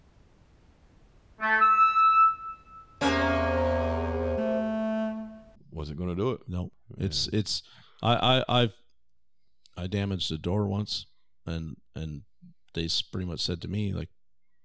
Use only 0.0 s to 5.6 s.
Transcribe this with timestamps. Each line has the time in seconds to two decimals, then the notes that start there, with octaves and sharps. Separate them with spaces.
1.41 A3
1.61 E6
3.01 E2 C3 A#3 C#4
4.38 A3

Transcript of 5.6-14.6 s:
wasn't going to do it. No, it's it's I I I've I damaged a door once, and and they pretty much said to me like,